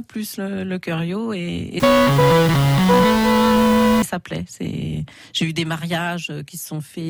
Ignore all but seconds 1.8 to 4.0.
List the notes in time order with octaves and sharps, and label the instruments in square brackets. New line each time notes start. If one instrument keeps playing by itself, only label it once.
[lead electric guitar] B3 [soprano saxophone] C#5
[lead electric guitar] C#3
[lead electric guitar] C#3 [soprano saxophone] B4
[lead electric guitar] E3
E3
C#3
F#3
[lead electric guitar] B3 [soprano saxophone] B4
[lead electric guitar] A3
[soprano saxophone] B4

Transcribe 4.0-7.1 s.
ça plaît. C'est j'ai eu des mariages qui se sont faits.